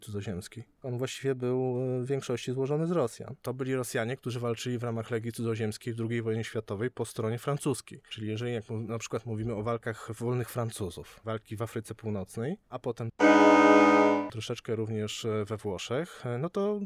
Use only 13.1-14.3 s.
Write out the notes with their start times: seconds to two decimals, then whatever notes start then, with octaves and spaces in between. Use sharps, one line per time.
13.20 G#2 G#3 B3 D4 D#4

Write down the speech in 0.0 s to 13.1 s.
cudzoziemskiej, on właściwie był w większości złożony z Rosjan. To byli Rosjanie, którzy walczyli w ramach Legii Cudzoziemskiej w II wojnie światowej po stronie francuskiej. Czyli jeżeli jak na przykład mówimy o walkach wolnych Francuzów, walki w Afryce Północnej, a potem